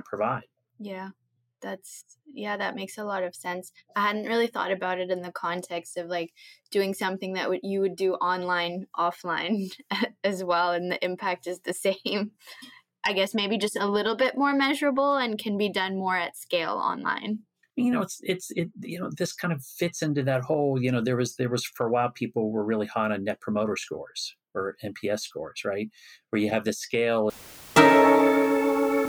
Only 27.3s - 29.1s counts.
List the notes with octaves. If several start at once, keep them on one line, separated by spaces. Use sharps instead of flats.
C#4 D#4 A4 A#4 E5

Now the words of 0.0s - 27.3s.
to provide. Yeah. That's yeah, that makes a lot of sense. I hadn't really thought about it in the context of like doing something that would you would do online, offline as well, and the impact is the same. I guess maybe just a little bit more measurable and can be done more at scale online. You know it's it's it you know this kind of fits into that whole you know there was there was for a while people were really hot on net promoter scores or nps scores right? Where you have the scale